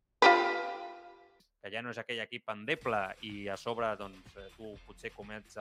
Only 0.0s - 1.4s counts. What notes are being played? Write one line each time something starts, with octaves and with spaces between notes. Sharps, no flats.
F4 G4 B4